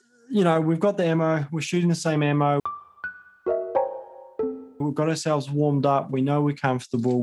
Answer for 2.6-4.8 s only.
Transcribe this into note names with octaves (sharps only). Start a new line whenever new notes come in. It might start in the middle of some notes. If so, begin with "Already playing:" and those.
D6
F#6
F#4 A#4 D#5 E5
C5 C#5 G5 G#5 A#5
C4 A4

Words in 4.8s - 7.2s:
We've got ourselves warmed up. We know we're comfortable.